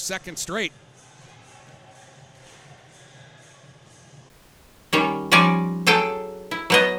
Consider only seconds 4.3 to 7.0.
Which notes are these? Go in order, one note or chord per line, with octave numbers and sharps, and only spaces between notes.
D#3 G3 C#4
F3 G3 C#4 D#4 D5 G#5
F#3 G#4 A4 G5 A5
E4
F#3 B3 D#5